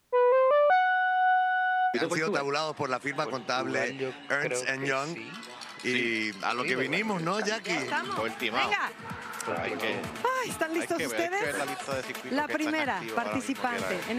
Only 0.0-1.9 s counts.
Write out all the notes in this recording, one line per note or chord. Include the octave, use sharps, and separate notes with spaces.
B4
C5
D5
F#5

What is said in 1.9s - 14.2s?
¿Hizo han sido tabulados por la firma contable Portugal, Ernst Young. sí. Y a lo Sí, que vinimos, ¿no, Jackie? Venga. Ay, ¿están hay listos que ver, hay que ver ustedes? la lista de circuitos La primera mismo, participante en